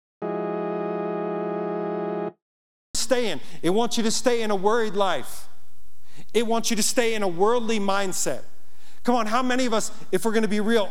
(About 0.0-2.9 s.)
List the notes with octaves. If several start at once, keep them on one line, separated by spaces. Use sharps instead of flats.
F3 G#3 E4 F#4 G#4 D#5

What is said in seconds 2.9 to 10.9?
stay in. It wants you to stay in a worried life, it wants you to stay in a worldly mindset. Come on, how many of us, if we're going to be real,